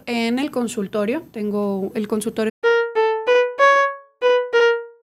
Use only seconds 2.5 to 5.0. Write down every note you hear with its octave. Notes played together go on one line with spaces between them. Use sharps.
A#4
A4
B4
C#5
B4
A#4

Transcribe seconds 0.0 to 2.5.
en el consultorio. Tengo, el consultorio